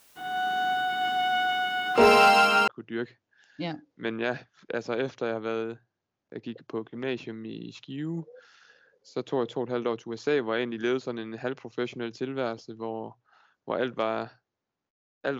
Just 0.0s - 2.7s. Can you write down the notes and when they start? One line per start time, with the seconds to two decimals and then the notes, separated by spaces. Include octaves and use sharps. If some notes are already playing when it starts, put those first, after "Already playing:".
0.21 F#5
1.98 G#3 A#3 G5 C6 E6 F6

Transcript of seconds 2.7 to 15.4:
kunne dyrke. Ja. Men ja, altså efter jeg har været jeg gik på gymnasium i Skive. Så tog jeg to og et halvt år til USA, hvor jeg egentlig levede sådan en halvprofessionel tilværelse, hvor, hvor alt var alt